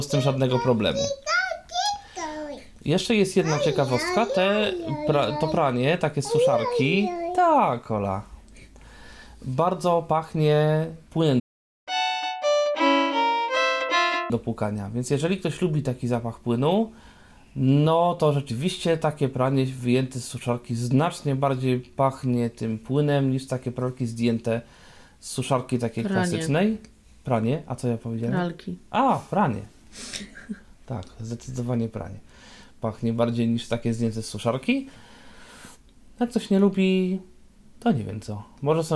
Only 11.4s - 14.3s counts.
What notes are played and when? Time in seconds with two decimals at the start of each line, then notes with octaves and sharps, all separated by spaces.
11.88 F#5 A5
12.43 D5
12.77 C#4 E4
13.14 A#4
13.50 C5 E5
13.91 F4 E5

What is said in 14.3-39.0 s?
do płukania, więc jeżeli ktoś lubi taki zapach płynu, no to rzeczywiście takie pranie wyjęte z suszarki znacznie bardziej pachnie tym płynem niż takie pralki zdjęte z suszarki takiej Pranie. klasycznej. Pranie, a co ja powiedziałem? Pralki. A, pranie. Tak, zdecydowanie pranie. Pachnie bardziej niż takie zdjęte z suszarki. Jak ktoś nie lubi, to nie wiem co. Może są